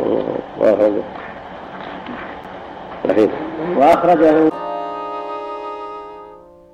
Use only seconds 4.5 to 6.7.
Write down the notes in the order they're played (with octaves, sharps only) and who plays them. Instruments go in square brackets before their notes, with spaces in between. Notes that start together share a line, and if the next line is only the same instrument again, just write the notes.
[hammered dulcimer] F3 D4 A5 [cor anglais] D#4 [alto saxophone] G#4